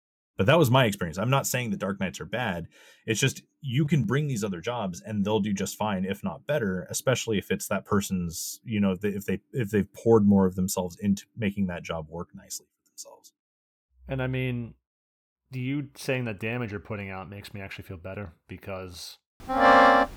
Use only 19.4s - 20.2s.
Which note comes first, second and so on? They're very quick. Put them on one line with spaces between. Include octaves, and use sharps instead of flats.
C4 C#4 A#3 D5 C5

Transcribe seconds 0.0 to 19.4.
But that was my experience. I'm not saying the Dark Knights are bad. It's just you can bring these other jobs and they'll do just fine, if not better. Especially if it's that person's, you know, if they if they've poured more of themselves into making that job work nicely for themselves. And I mean, do you saying that damage you're putting out makes me actually feel better because,